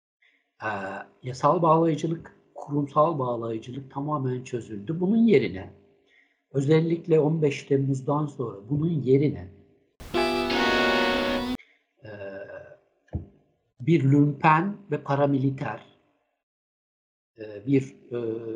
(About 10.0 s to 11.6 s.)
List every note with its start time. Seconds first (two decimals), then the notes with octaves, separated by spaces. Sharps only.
10.15 B3 F4 G4 E5 G#5 D6
10.51 A#3 C#4 D#4 F#4